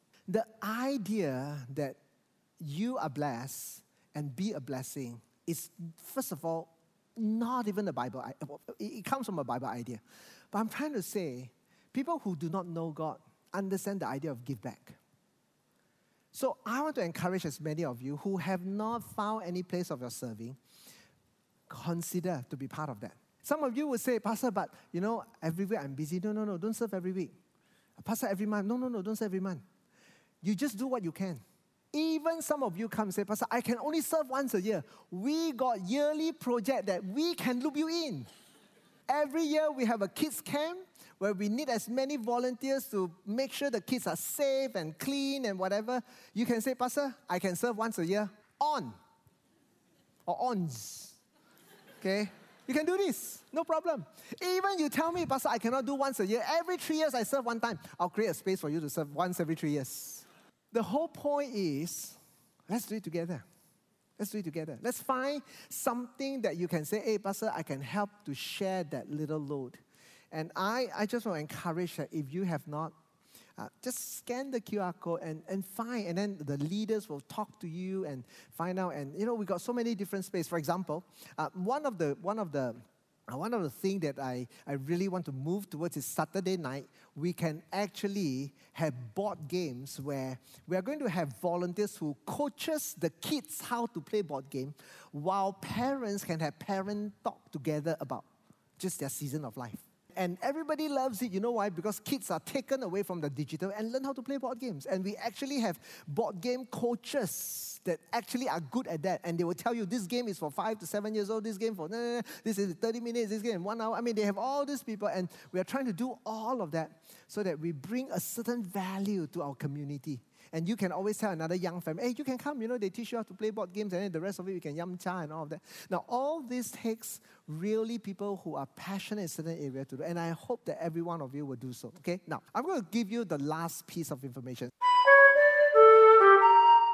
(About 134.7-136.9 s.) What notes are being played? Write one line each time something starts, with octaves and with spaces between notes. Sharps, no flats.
B5
C#5
D5
A4
G4
A#5